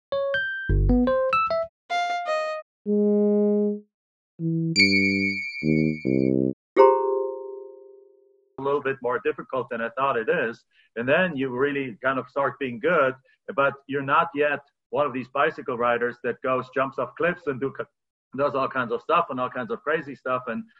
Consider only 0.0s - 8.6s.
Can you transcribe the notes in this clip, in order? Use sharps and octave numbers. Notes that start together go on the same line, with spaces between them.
C#5
G6
G1
B3
C5
E6
E5
F5
D#5
G#3
E3
G2 C#7 D7
D#2
C2
F4 G4 G#4 C5 A#5 C6